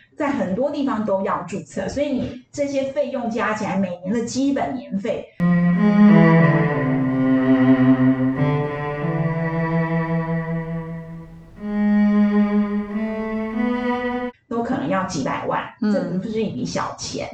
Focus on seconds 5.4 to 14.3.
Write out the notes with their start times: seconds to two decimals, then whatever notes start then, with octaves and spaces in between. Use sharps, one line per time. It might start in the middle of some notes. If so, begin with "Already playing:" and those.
Already playing: F3
5.76 G#3
6.09 E3
6.41 D3
6.74 C3
7.06 C3
8.36 D3
8.69 D3
9.01 E3
11.61 G#3
12.92 A3
13.56 B3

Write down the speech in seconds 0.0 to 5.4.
在很多地方都要注册，所以你这些费用加起来，每年的基本年费。